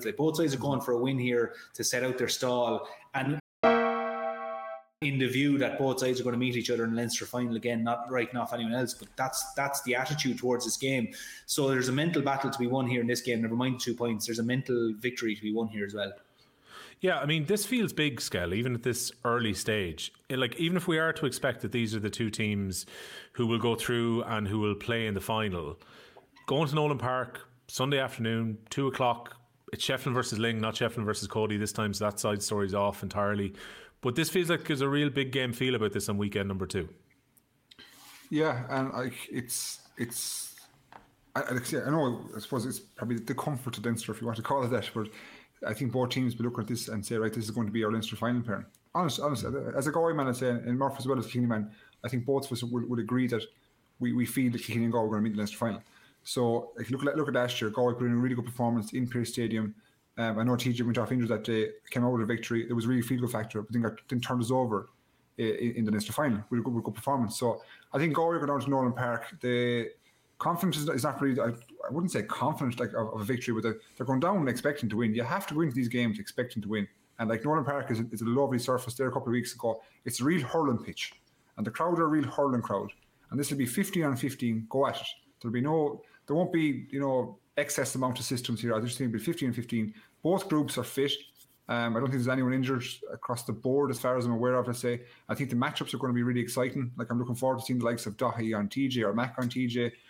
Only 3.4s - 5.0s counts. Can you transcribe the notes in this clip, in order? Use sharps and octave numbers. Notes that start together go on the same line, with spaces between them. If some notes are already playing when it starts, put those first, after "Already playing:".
A#3 E5 G5 C#6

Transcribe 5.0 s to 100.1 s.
in the view that both sides are going to meet each other in the Leinster final again, not writing off anyone else. But that's that's the attitude towards this game. So there's a mental battle to be won here in this game. Never mind two points. There's a mental victory to be won here as well. Yeah, I mean, this feels big scale, even at this early stage. Like, even if we are to expect that these are the two teams who will go through and who will play in the final, going to Nowlan Park Sunday afternoon, two o'clock. It's Shefflin versus Lyng, not Shefflin versus Cody. This time, so that side story's off entirely. But this feels like there's a real big game feel about this on weekend number two. Yeah, and like it's it's I, I know I suppose it's probably the comfort of Leinster if you want to call it that, but I think both teams will look at this and say, right, this is going to be our Leinster final pair. Honest, honest, as a Galway man, I say, and Murph as well as a Kilkenny man, I think both of us would, would agree that we, we feel that Kilkenny and Galway are going to meet the Leinster final. So if you look at look at last year, Galway put in a really good performance in Pearse Stadium. Um, I know TJ went off injured that day, came out with a victory. It was really feel good factor, but then, got, then turned us over in, in the Leinster final with a good, with a good performance. So I think Galway go down to Nowlan Park. They confidence is, not really. I, I wouldn't say confidence like of, of a victory, but they're, they're going down expecting to win. You have to go into these games expecting to win. And like Nowlan Park is, is a lovely surface there a couple of weeks ago. It's a real hurling pitch, and the crowd are a real hurling crowd. And this will be 15 on 15. Go at it. There'll be no. There won't be you know excess amount of systems here. I just think it'll be 15 and 15. Both groups are fit. Um, I don't think there's anyone injured across the board, as far as I'm aware of. I say I think the matchups are going to be really exciting. Like I'm looking forward to seeing the likes of Daithí on TJ or Mac on TJ.